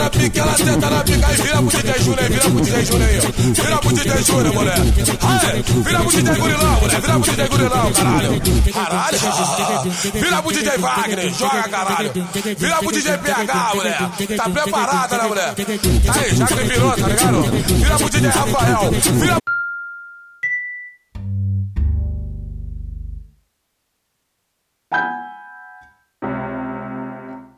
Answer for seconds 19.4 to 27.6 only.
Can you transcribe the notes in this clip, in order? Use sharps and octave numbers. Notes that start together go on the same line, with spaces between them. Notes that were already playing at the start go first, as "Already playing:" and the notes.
F6
B6
G2
G1 D2
F#5 G#5 B5 E6 G6
C#2 C3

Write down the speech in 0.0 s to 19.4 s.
na pica, ela senta na pica. Aí vira pro DJ Júnior vira pro DJ Júnior. Vira pro DJ Júnior, mulher. Ai, vira pro DJ Gurilão, mulher, vira pro DJ Gurilão, caralho. Caralho. Vira pro DJ Wagner, joga, caralho. Vira pro DJ PH, mulher. Tá preparada, né, mulher? Tá aí, já que virou, tá ligado? Vira pro DJ Rafael, vira